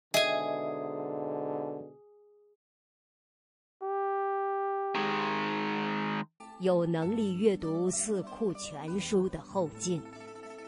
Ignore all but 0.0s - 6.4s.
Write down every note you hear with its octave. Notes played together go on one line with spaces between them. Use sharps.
G#2 B2 D3 G#4 D#5 E5 G#5
G4
D#3 G#3